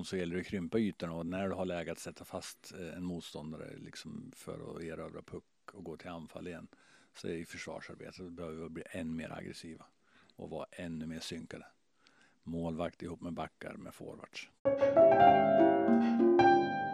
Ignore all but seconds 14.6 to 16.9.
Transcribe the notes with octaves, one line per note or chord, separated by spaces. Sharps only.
C#4 C#5
C#5
E4 E5
G4
G5
F5
C#4 G5
E4 G4
A#3
C#4 F4
G5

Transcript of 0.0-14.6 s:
så gäller det att krympa ytorna och när du har läge att sätta fast eh, en motståndare liksom för att erövra puck och gå till anfall igen. Så i försvarsarbetet behöver vi bli än mer aggressiva och vara ännu mer synkade. Målvakt ihop med backar med forwards.